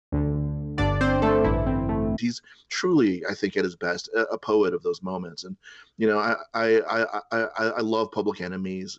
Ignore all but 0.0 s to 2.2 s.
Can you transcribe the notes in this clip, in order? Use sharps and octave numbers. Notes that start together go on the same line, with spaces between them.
D2 D3
G1 G2 D3 D4 D5
C4 C5
A3 A4
A1 G2 D3 E3 E4
C4
A3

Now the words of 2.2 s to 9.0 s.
He's truly, I think, at his best, a, a, poet of those moments. And you know, I, I I I I love Public Enemies.